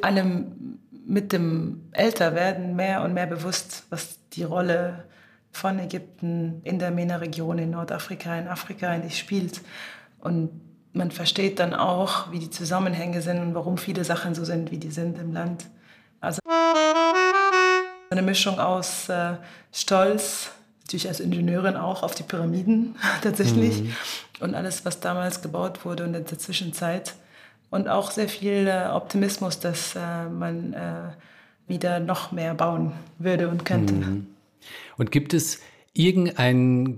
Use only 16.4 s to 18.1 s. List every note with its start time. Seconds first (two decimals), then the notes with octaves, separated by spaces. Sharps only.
16.48 E4
16.74 D#4
16.94 E4
17.13 F#4
17.33 G4
17.52 F#4